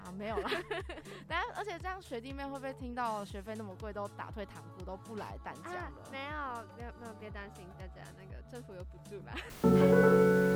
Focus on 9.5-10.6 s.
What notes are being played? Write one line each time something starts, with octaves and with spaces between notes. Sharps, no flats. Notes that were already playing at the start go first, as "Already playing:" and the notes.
C#3 F#3 A4
C#5
B4
A4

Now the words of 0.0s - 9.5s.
啊、没有啦。但而且这样学弟妹会不会听到学费那么贵都打退堂鼓都不来淡江了、啊？没有没有没有，别担心大家，那个政府有补助吧？